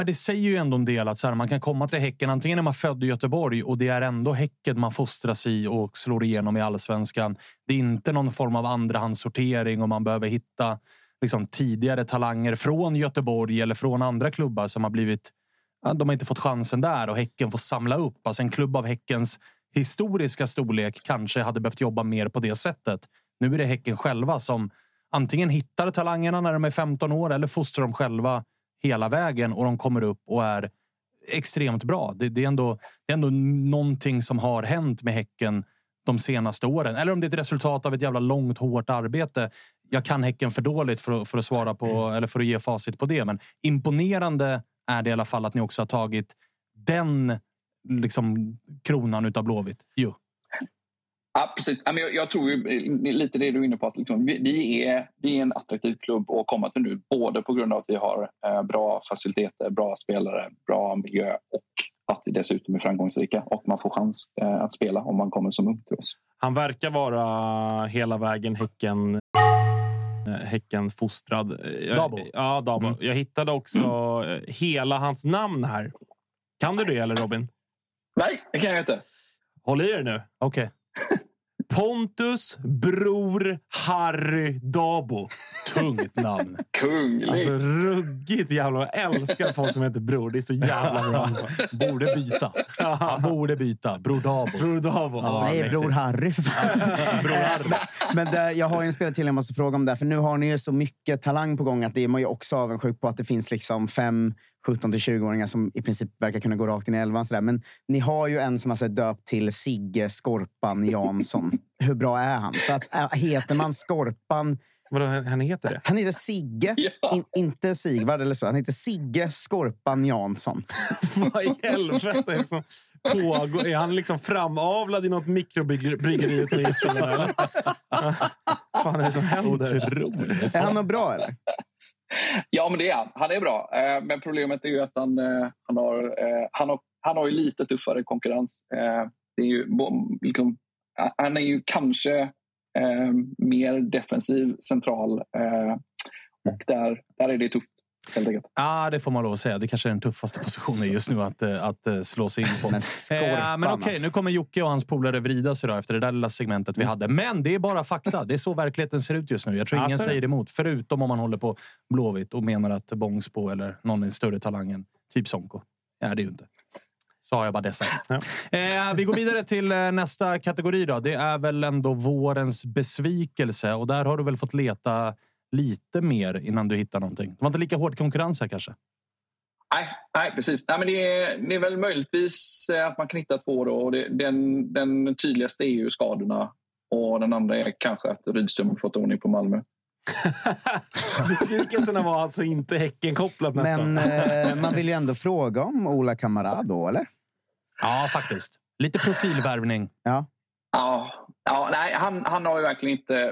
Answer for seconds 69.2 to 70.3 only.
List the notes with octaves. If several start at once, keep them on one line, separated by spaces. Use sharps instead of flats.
A2 F#5 G#5 D#6 A#6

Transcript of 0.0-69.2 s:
men det säger ju ändå en del att så här, man kan komma till Häcken. Antingen är man född i Göteborg och det är ändå Häcken man fostras i och slår igenom i allsvenskan. Det är inte någon form av andrahandssortering och man behöver hitta liksom, tidigare talanger från Göteborg eller från andra klubbar som har blivit... Ja, de har inte fått chansen där och Häcken får samla upp. Alltså en klubb av Häckens historiska storlek kanske hade behövt jobba mer på det sättet. Nu är det Häcken själva som antingen hittar talangerna när de är 15 år eller fostrar dem själva hela vägen och de kommer upp och är extremt bra. Det, det, är ändå, det är ändå någonting som har hänt med Häcken de senaste åren. Eller om det är ett resultat av ett jävla långt, hårt arbete. Jag kan Häcken för dåligt för, för att svara på mm. eller för att ge facit på det. Men imponerande är det i alla fall att ni också har tagit den liksom, kronan utav Blåvitt. Jo. Ja, precis. Jag, jag tror ju, lite det du är inne på, att liksom, vi, är, vi är en attraktiv klubb att komma till nu. Både på grund av att vi har eh, bra faciliteter, bra spelare, bra miljö och att vi dessutom är framgångsrika och man får chans eh, att spela om man kommer som ung till oss. Han verkar vara hela vägen Häcken,